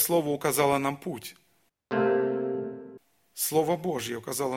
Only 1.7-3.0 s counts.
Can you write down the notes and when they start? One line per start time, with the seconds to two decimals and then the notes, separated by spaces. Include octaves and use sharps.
1.91 C3 A3 A#3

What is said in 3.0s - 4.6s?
Слово Божье указало